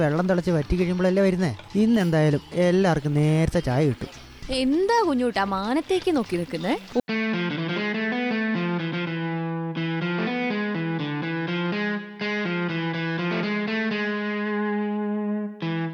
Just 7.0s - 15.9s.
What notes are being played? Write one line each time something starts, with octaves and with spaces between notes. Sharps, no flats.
A3
F3
D3
E3
F3
G#3
A3
B3
A3
F3
E3
F3
E3
E3
F3
A3
B3
G#3
E3
D3
E3
F3
G#3
G#3
F3
E3
E3
F3
A3
G#3
A3
G#3
E3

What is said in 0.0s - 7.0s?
വെള്ളം തിളച്ച് വറ്റി കഴിയുമ്പോഴല്ലേ വരുന്നേ? ഇന്ന് എന്തായാലും എല്ലാവർക്കും നേരത്തെ ചായ കിട്ടും. എന്താ കുഞ്ഞൂട്ടാ മാനത്തേക്ക് നോക്കി നിൽക്കുന്നത്